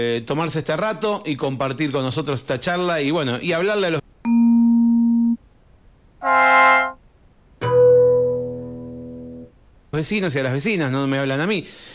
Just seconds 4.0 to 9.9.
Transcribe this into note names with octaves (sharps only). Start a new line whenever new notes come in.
A#3
C4 E5 F5 G#5 C6
E2 B2 B4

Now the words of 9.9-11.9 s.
vecinos y a las vecinas, no me hablan a mí.